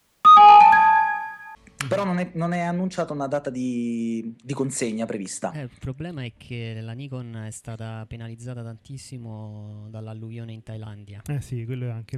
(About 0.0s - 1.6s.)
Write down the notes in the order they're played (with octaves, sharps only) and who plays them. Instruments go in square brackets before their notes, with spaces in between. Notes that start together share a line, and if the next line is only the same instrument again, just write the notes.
[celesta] D#6
G#5
A5
A5
G#6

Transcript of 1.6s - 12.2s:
Però non è, non è, annunciata una data di, di consegna prevista. Eh, il problema è che la Nikon è stata penalizzata tantissimo dall'alluvione in Thailandia. Eh sì, quello è anche